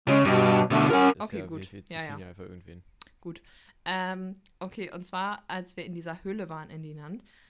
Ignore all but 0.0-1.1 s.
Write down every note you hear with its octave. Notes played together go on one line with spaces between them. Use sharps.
C#3 G#3
G2 B2
B2 D3 A3
C#4 A#4 F#5